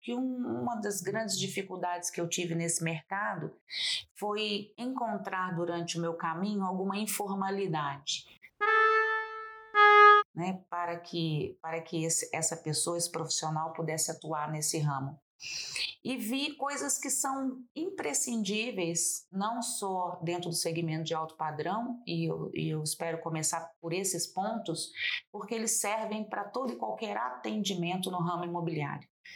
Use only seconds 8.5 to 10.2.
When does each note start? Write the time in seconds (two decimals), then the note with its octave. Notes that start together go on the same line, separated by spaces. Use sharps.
8.61 G#4
8.66 A4
9.76 G#4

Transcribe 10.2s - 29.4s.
Né, para que, para que esse, essa pessoa, esse profissional pudesse atuar nesse ramo e vi coisas que são imprescindíveis, não só dentro do segmento de alto padrão, e eu, e eu espero começar por esses pontos, porque eles servem para todo e qualquer atendimento no ramo imobiliário.